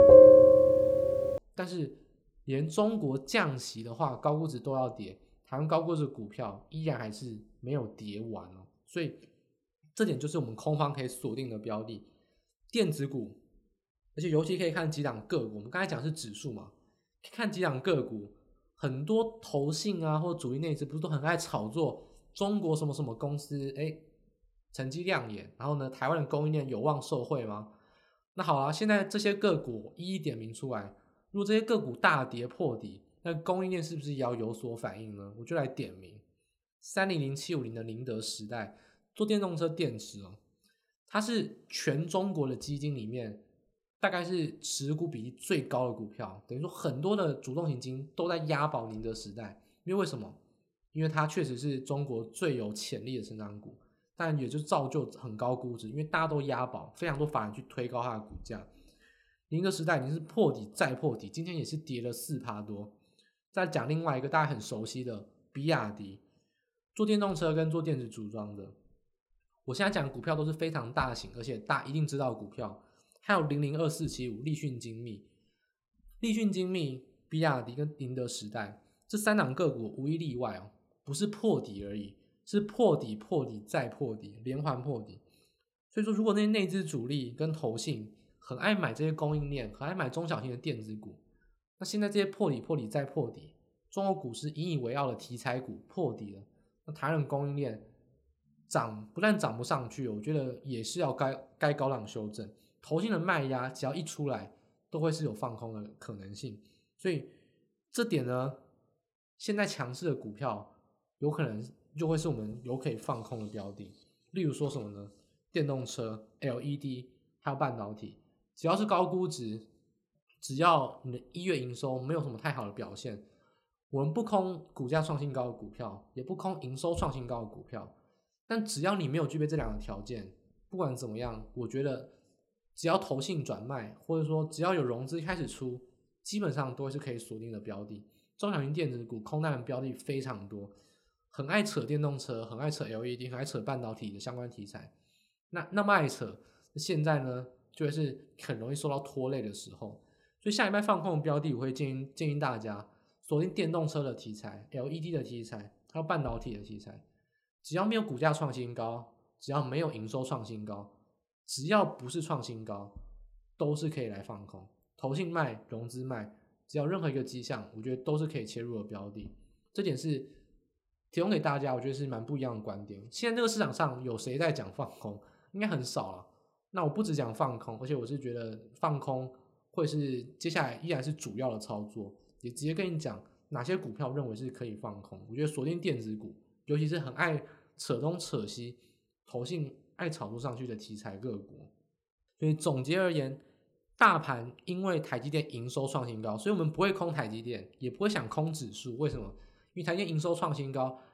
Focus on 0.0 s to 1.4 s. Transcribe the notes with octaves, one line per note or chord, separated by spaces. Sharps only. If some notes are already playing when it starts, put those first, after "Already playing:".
Already playing: C#5
C5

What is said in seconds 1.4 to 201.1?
但是连中国降息的话，高估值都要跌。台湾高估值股票依然还是没有跌完哦，所以这点就是我们空方可以锁定的标的，电子股，而且尤其可以看几档个股。我们刚才讲是指数嘛，看几档个股，很多投信啊或主力内资不是都很爱炒作中国什么什么公司，哎，成绩亮眼，然后呢，台湾的供应链有望受惠吗？那好啊，现在这些个股一一点名出来，如果这些个股大跌破底。那供应链是不是也要有所反应呢？我就来点名三零零七五零的宁德时代做电动车电池哦，它是全中国的基金里面大概是持股比例最高的股票，等于说很多的主动型基金都在押宝宁德时代，因为为什么？因为它确实是中国最有潜力的成长股，但也就造就很高估值，因为大家都押宝，非常多法人去推高它的股价。宁德时代已经是破底再破底，今天也是跌了四趴多。再讲另外一个大家很熟悉的比亚迪，做电动车跟做电子组装的。我现在讲的股票都是非常大型，而且大家一定知道股票。还有零零二四七五立讯精密、立讯精密、比亚迪跟宁德时代这三档个股无一例外哦，不是破底而已，是破底破底再破底，连环破底。所以说，如果那些内资主力跟投信很爱买这些供应链，很爱买中小型的电子股。那现在这些破底、破底再破底，中国股市引以为傲的题材股破底了，那台湾供应链涨不但涨不上去，我觉得也是要该该高档修正。投信的卖压只要一出来，都会是有放空的可能性。所以这点呢，现在强势的股票有可能就会是我们有可以放空的标的。例如说什么呢？电动车、LED 还有半导体，只要是高估值。只要你的一月营收没有什么太好的表现，我们不空股价创新高的股票，也不空营收创新高的股票。但只要你没有具备这两个条件，不管怎么样，我觉得只要投信转卖，或者说只要有融资开始出，基本上都是可以锁定的标的。中小型电子股空单的标的非常多，很爱扯电动车，很爱扯 LED，很爱扯半导体的相关题材。那那么爱扯，现在呢，就会是很容易受到拖累的时候。所以下一拜放空的标的，我会建议建议大家锁定电动车的题材、LED 的题材，还有半导体的题材。只要没有股价创新高，只要没有营收创新高，只要不是创新高，都是可以来放空。投信卖、融资卖，只要任何一个迹象，我觉得都是可以切入的标的。这点是提供给大家，我觉得是蛮不一样的观点。现在这个市场上有谁在讲放空？应该很少了。那我不只讲放空，而且我是觉得放空会是接下来依然是主要的操作。也直接跟你讲哪些股票认为是可以放空。我觉得锁定电子股，尤其是很爱扯东扯西、投信爱炒作上去的题材个股。所以总结而言，大盘因为台积电营收创新高，所以我们不会空台积电，也不会想空指数。为什么？因为台积电营收创新高，